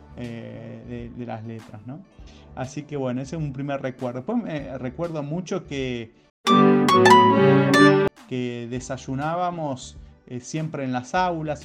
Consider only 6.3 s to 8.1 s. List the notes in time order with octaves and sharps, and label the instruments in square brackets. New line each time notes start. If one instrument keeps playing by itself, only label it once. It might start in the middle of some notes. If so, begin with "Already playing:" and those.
[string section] D3 G3 B3 [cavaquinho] D6
[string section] A2 F#3 B3 [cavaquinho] C#6
[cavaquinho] A5
B5
[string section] C#3 G3 C#4
[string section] D3 G3 D4 [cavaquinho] D5